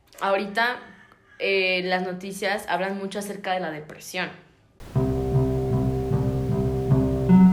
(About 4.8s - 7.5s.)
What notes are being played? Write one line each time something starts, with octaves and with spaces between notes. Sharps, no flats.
C2
C2
C2
C2
C2
C2
F#3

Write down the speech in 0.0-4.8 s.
ahorita eh, las noticias hablan mucho acerca de la depresión.